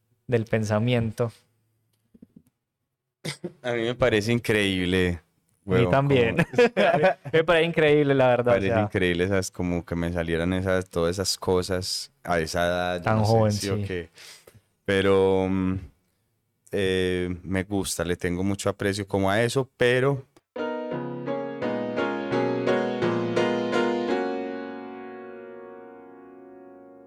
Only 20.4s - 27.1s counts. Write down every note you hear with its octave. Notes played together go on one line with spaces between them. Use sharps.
B3 D#4 A#4
C#3 F3 B3
A#3 C#4 G#4 C#5
A#2 G#3 B3 D#4
G#3 C#4 F4 A#4 C#5
B2 F#3 A#3 C#4 G#4
G#3 B3 F#4 A#4 C#5
A#2 F3 G#3 B3
G#3 B3 F4 A#4
G#3 B3 F4 A#4
A#3 C#4 F#4